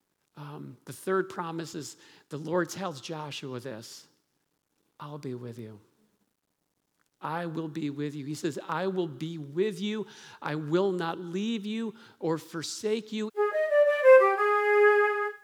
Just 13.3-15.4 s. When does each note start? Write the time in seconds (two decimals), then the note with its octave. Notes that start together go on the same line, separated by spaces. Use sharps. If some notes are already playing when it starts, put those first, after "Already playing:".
13.36 G#4
13.53 D#5
13.69 D5
13.86 D5
14.03 C5
14.19 G4
14.36 G#4